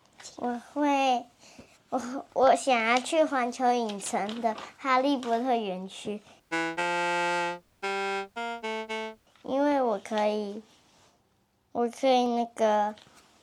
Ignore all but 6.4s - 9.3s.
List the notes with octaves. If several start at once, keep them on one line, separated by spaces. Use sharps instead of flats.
E3
F3
G3
A#3
A3
A3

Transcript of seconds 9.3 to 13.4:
因为我可以，我可以那个，